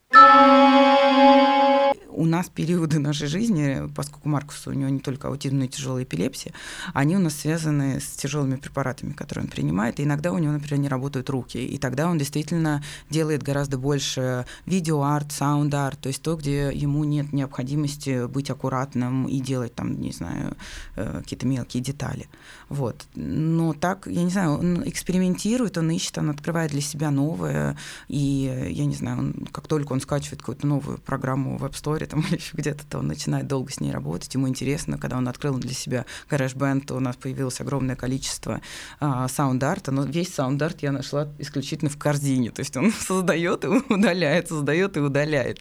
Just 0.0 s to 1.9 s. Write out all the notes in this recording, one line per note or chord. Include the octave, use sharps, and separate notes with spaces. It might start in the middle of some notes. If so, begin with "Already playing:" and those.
C4 C#4 E6 A6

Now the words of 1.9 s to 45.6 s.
у нас периоды нашей жизни, поскольку Маркус у него не только аутизм, но и тяжелая эпилепсия, они у нас связаны с тяжелыми препаратами, которые он принимает, и иногда у него, например, не работают руки, и тогда он действительно делает гораздо больше видеоарт, саунд-арт, то есть то, где ему нет необходимости быть аккуратным и делать там, не знаю, э, какие-то мелкие детали. Вот. Но так, я не знаю, он экспериментирует, он ищет, он открывает для себя новое, и я не знаю, он, как только он скачивает какую-то новую программу в App Store там, или где-то, то он начинает долго с ней работать. Ему интересно, когда он открыл для себя GarageBand, то у нас появилось огромное количество а, саунд-арта, но весь саунд-арт я нашла исключительно в корзине. То есть он создает и удаляет, создает и удаляет.